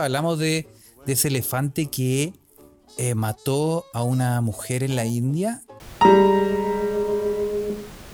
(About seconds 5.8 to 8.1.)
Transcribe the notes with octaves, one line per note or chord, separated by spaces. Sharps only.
G3 G#3 A#5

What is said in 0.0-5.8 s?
hablamos de, de ese elefante que eh, mató a una mujer en la India